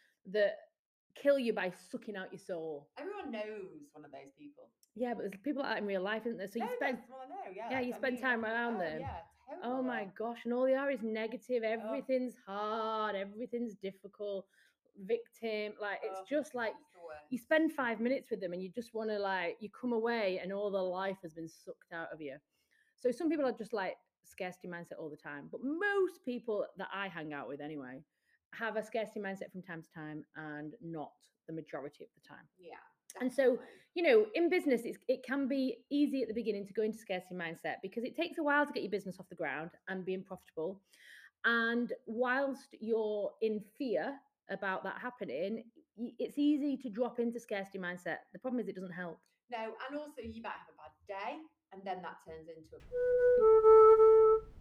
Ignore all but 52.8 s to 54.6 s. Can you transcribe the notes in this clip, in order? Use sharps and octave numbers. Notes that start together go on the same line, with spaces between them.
B4
B4
A4
A4
A4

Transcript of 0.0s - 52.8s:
that kill you by sucking out your soul. Everyone knows one of those people. Yeah, but there's people like that in real life, isn't there? So you No, spend that's what I know. Yeah, yeah, you I spend mean, time around oh, them. Yeah, Oh my gosh, and all they are is negative. Oh. Everything's hard, everything's difficult. Victim, like it's Ugh, just like it's the worst. you spend five minutes with them and you just want to like you come away and all the life has been sucked out of you. So some people are just like scarcity mindset all the time, but most people that I hang out with anyway have a scarcity mindset from time to time and not the majority of the time. Yeah. And so, you know, in business, it's, it can be easy at the beginning to go into scarcity mindset because it takes a while to get your business off the ground and being profitable. And whilst you're in fear about that happening, it's easy to drop into scarcity mindset. The problem is it doesn't help. No, and also you might have a bad day, and then that turns into a